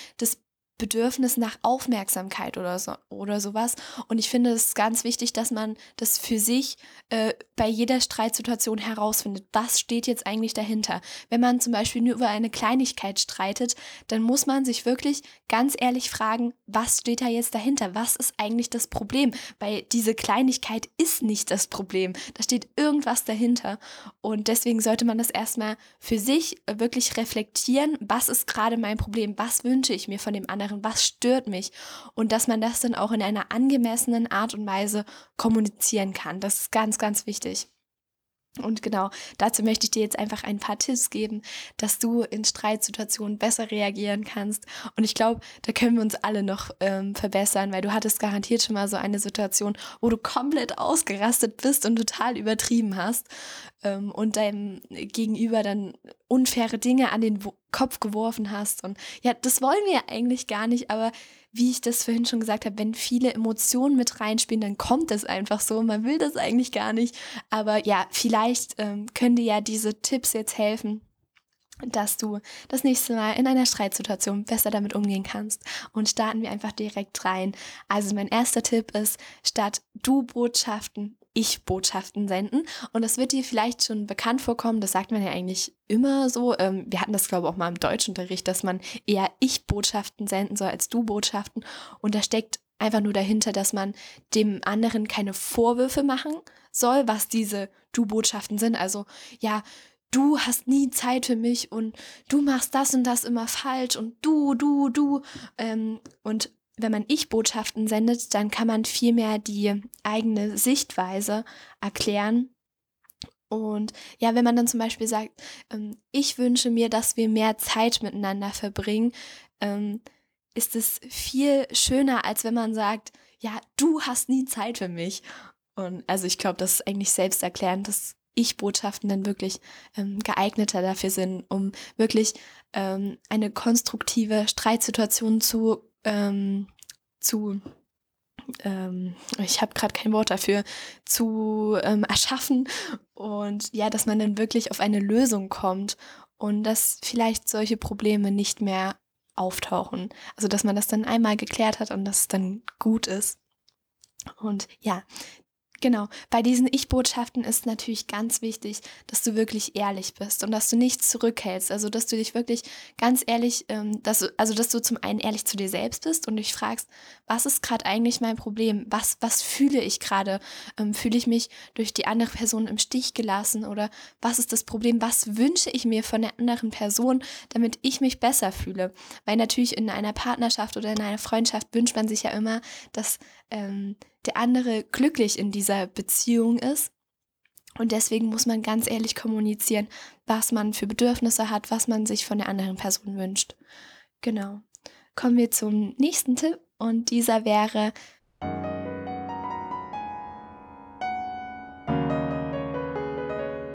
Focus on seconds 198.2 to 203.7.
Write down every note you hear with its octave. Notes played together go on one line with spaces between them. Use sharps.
F#2 D#3 G#3 F#5
D#5
B4
F#5
A#5
B5
A#5
B5
G#5
F#5
D#2 C#3 F#3 A#3 C#4 F5
D#5
D#5
C#5
B4
G#4
B4
D#5
C#5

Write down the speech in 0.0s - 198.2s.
das Bedürfnis nach Aufmerksamkeit oder so oder sowas. Und ich finde es ganz wichtig, dass man das für sich äh, bei jeder Streitsituation herausfindet. Was steht jetzt eigentlich dahinter? Wenn man zum Beispiel nur über eine Kleinigkeit streitet, dann muss man sich wirklich ganz ehrlich fragen, was steht da jetzt dahinter? Was ist eigentlich das Problem? Weil diese Kleinigkeit ist nicht das Problem. Da steht irgendwas dahinter. Und deswegen sollte man das erstmal für sich wirklich reflektieren. Was ist gerade mein Problem? Was wünsche ich mir von dem anderen? Anderen, was stört mich und dass man das dann auch in einer angemessenen Art und Weise kommunizieren kann. Das ist ganz, ganz wichtig. Und genau, dazu möchte ich dir jetzt einfach ein paar Tipps geben, dass du in Streitsituationen besser reagieren kannst. Und ich glaube, da können wir uns alle noch ähm, verbessern, weil du hattest garantiert schon mal so eine Situation, wo du komplett ausgerastet bist und total übertrieben hast ähm, und deinem Gegenüber dann unfaire Dinge an den Kopf geworfen hast. Und ja, das wollen wir ja eigentlich gar nicht, aber wie ich das vorhin schon gesagt habe, wenn viele Emotionen mit reinspielen, dann kommt es einfach so. Man will das eigentlich gar nicht. Aber ja, vielleicht ähm, können dir ja diese Tipps jetzt helfen, dass du das nächste Mal in einer Streitsituation besser damit umgehen kannst. Und starten wir einfach direkt rein. Also mein erster Tipp ist, statt du Botschaften, ich Botschaften senden. Und das wird dir vielleicht schon bekannt vorkommen. Das sagt man ja eigentlich immer so. Ähm, wir hatten das, glaube ich, auch mal im Deutschunterricht, dass man eher ich Botschaften senden soll als du Botschaften. Und da steckt einfach nur dahinter, dass man dem anderen keine Vorwürfe machen soll, was diese du Botschaften sind. Also, ja, du hast nie Zeit für mich und du machst das und das immer falsch und du, du, du. Ähm, und wenn man Ich-Botschaften sendet, dann kann man viel mehr die eigene Sichtweise erklären. Und ja, wenn man dann zum Beispiel sagt, ähm, ich wünsche mir, dass wir mehr Zeit miteinander verbringen, ähm, ist es viel schöner, als wenn man sagt, ja, du hast nie Zeit für mich. Und also ich glaube, das ist eigentlich selbsterklärend, dass ich-Botschaften dann wirklich ähm, geeigneter dafür sind, um wirklich ähm, eine konstruktive Streitsituation zu, ähm, zu ähm, ich habe gerade kein Wort dafür, zu ähm, erschaffen und ja, dass man dann wirklich auf eine Lösung kommt und dass vielleicht solche Probleme nicht mehr auftauchen. Also dass man das dann einmal geklärt hat und dass es dann gut ist. Und ja, Genau, bei diesen Ich-Botschaften ist natürlich ganz wichtig, dass du wirklich ehrlich bist und dass du nichts zurückhältst. Also, dass du dich wirklich ganz ehrlich, ähm, dass also dass du zum einen ehrlich zu dir selbst bist und dich fragst, was ist gerade eigentlich mein Problem? Was, was fühle ich gerade? Ähm, fühle ich mich durch die andere Person im Stich gelassen oder was ist das Problem? Was wünsche ich mir von der anderen Person, damit ich mich besser fühle? Weil natürlich in einer Partnerschaft oder in einer Freundschaft wünscht man sich ja immer, dass ähm, der andere glücklich in dieser Beziehung ist. Und deswegen muss man ganz ehrlich kommunizieren, was man für Bedürfnisse hat, was man sich von der anderen Person wünscht. Genau. Kommen wir zum nächsten Tipp und dieser wäre